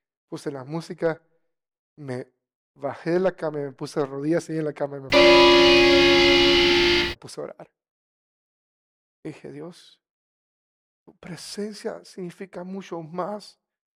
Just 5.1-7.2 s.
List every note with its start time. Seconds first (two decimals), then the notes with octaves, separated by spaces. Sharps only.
5.13 C#4 D4 F4 G#4 B4 D5 D#5